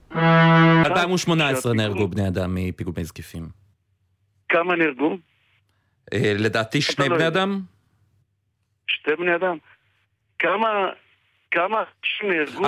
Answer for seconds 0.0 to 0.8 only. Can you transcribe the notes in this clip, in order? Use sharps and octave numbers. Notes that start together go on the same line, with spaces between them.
E3